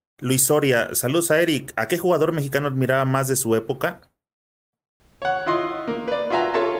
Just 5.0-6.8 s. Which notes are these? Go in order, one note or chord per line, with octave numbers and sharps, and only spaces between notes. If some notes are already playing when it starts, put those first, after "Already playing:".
C#5 F#5
E4 F4 D#5 C6
A#3
B4 D5
F4 F#4 E5 G#5 A#5
F4 A4 C#5 E5 A5 A#5